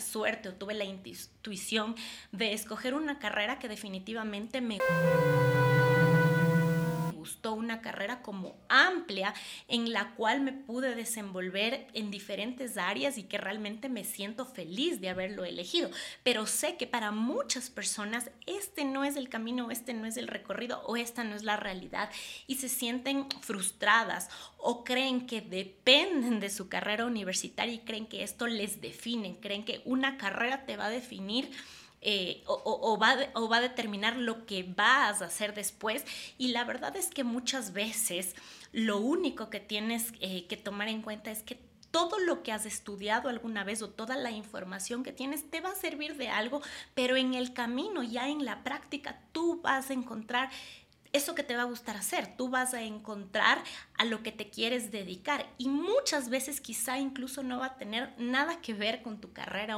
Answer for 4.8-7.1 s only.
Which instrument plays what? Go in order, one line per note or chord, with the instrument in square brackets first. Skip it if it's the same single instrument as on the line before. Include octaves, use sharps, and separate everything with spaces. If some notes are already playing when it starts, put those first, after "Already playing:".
Already playing: [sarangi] C5
[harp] E3
[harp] D3 [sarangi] B4
[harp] C3
D3
D#3
E3
E3
A#3